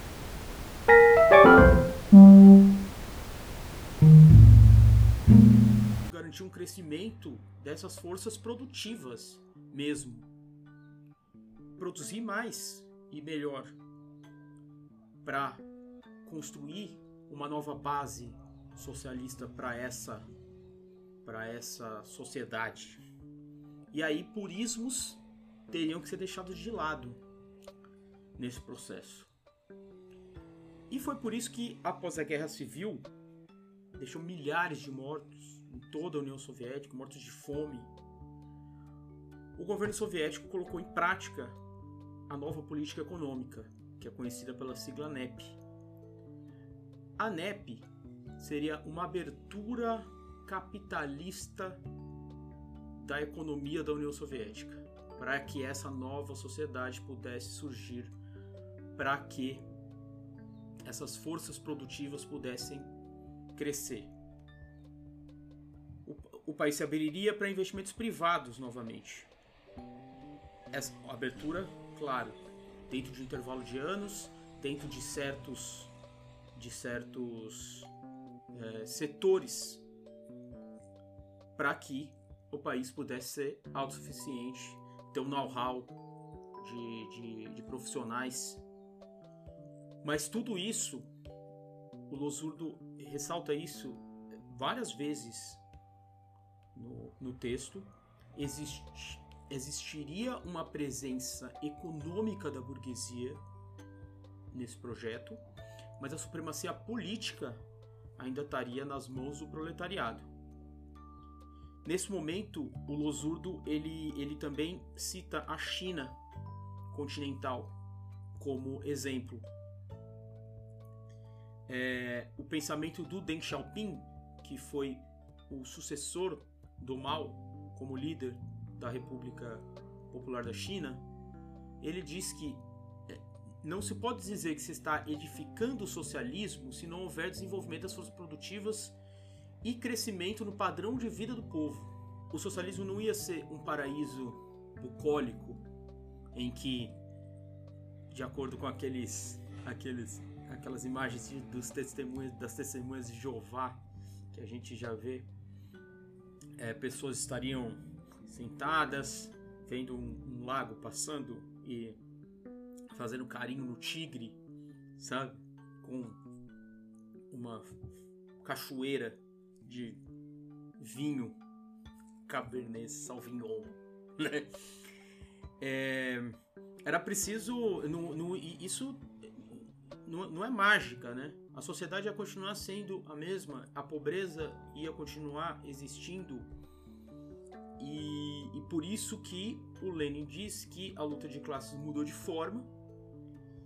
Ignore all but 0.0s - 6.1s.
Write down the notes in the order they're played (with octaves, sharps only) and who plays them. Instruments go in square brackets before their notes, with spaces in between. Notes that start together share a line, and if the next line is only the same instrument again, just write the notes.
[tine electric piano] A#4 G#5 A#6 B6
E5
G4 C#5 D5 G#5 C#6 D6
F3 B3 C4 A4 B5 F6
B1 E2 C5
[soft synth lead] G3
[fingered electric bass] D#3
B1 F2 A2
D#2 A#2 G#3 A#3